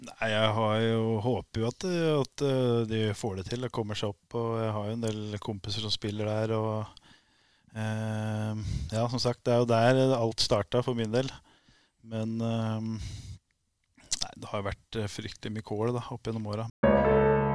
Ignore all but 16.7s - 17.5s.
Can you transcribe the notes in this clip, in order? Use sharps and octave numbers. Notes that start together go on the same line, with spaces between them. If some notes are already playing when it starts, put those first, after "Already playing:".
C#2 C#5
A4